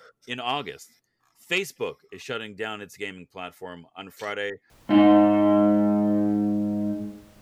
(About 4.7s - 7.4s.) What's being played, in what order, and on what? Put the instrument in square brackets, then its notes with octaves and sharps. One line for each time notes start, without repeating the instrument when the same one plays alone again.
[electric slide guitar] G#2 D#4